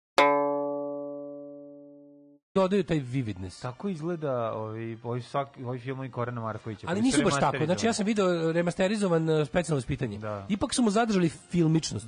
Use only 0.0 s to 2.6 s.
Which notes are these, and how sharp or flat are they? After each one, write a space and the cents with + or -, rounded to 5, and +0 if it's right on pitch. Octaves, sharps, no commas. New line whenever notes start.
D3 -40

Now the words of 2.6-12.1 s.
dodaju taj vividness. Tako izgleda ovi, ovi, svaki, ovi filmovi Korena Markovića. Ali nisu su baš tako. Znači ja sam video remasterizovan specijalno ispitanje. Da. Ipak su mu zadržali filmičnost.